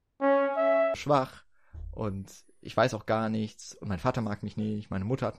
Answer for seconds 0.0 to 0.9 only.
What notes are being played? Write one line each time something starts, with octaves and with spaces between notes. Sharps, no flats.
C#4
E5